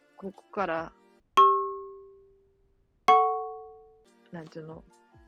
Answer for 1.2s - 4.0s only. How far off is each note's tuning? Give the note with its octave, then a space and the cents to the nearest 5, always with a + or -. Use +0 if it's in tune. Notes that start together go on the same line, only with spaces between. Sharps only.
G4 +0 C#6 -35 E6 +0
A4 +10 F#5 +0 C#6 +0